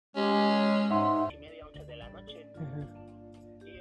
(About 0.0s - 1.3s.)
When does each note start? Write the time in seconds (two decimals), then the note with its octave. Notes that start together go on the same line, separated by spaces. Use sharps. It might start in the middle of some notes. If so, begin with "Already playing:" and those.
0.16 G#3 C#4 G4
0.91 G#2 D#4 E5 F#5 C6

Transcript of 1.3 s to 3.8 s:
y media, once de la noche. Sí,